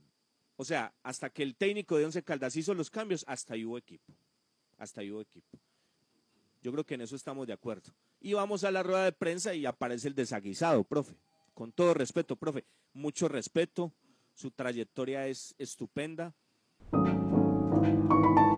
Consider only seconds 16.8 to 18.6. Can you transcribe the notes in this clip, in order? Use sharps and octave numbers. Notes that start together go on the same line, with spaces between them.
G#1 G#2 F#3 A3 C#4 D#6
G#1 G#2 F#3 A3 C#4
G#1 G#2 E3
G#1 G#2 E3 C#6
B5
A5